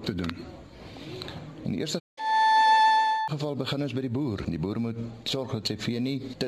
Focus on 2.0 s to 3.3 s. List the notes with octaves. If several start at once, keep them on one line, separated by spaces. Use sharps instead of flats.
A5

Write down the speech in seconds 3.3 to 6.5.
geval begin ons by die boer. Die boer moet sorg dat sy vee nie te